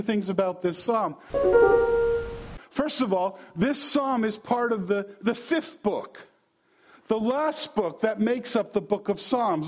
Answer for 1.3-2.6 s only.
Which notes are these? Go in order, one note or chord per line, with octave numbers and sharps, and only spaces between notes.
C#5
F#4
A#4
G4
A#4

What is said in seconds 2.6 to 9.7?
First of all, this psalm is part of the, the fifth book, the last book that makes up the book of Psalms.